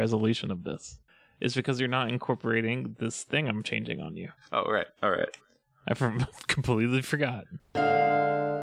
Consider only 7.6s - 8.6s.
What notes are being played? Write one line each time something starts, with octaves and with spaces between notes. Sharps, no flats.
D3 G#3 F5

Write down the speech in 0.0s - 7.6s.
resolution of this is because you're not incorporating this thing I'm changing on you. Oh right. All right. I completely forgot.